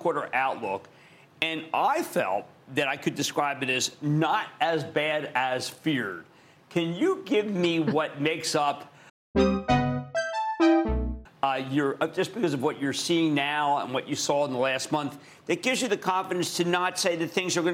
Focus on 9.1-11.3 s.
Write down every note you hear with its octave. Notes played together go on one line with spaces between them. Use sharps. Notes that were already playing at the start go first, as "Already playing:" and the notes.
D2 G3 C4 G4 D#6
G1 C#3 B3 B4 D#5 F#5
E5 G6
A5
E4 D#5 G5
B1 A3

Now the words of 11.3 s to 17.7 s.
uh, your, uh, just because of what you're seeing now and what you saw in the last month, that gives you the confidence to not say that things are going